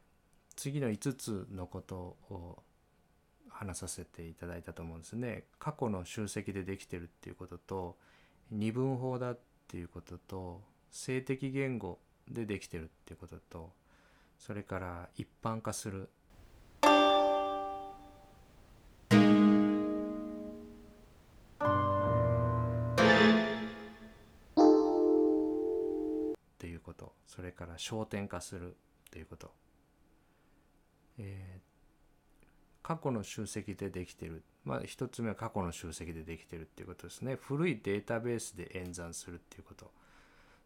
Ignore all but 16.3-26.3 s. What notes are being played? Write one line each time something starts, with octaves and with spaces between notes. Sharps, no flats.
D4 G4
G#3 A#3 D#4
G2 B2 D4 C6
E2 A#2
E3 F3 A3 A#3 G#4 E5 A6
D#4 F4 G4 A4